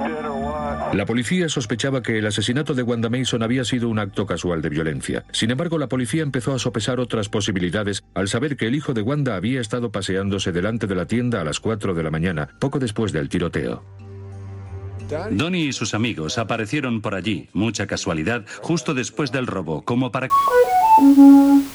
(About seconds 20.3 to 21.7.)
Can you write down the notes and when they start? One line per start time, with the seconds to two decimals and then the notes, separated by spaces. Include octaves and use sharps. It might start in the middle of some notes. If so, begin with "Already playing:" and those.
20.32 C#6
20.49 B4
20.65 F#5
20.83 A5
20.99 C#4
21.16 C#4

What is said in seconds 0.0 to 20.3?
La policía sospechaba que el asesinato de Wanda Mason había sido un acto casual de violencia. Sin embargo, la policía empezó a sopesar otras posibilidades al saber que el hijo de Wanda había estado paseándose delante de la tienda a las 4 de la mañana, poco después del tiroteo. Donnie y sus amigos aparecieron por allí, mucha casualidad, justo después del robo, como para